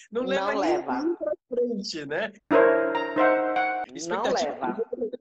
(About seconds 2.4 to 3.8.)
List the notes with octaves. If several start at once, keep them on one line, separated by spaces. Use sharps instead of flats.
D4 E4 A#4 C5 C#5
A#5
D#4 C5 E5 F#5
F#5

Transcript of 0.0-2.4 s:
Não leva, não leva. ninguém para frente, né?